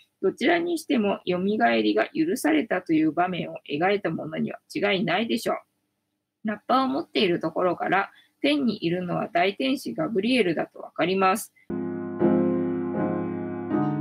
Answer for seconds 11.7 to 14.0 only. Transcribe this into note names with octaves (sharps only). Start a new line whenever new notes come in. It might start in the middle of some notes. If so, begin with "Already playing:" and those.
Already playing: G#2 F3 G#3 C4
G#2 F3 G#3 C4
G#2 F3 G#3 C4
D3 G#3 D#4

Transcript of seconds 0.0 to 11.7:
どちらにしても、蘇りが許されたという場面を描いたものには違いないでしょう。ラッパを持っているところから、天にいるのは大天使ガブリエルだとわかります。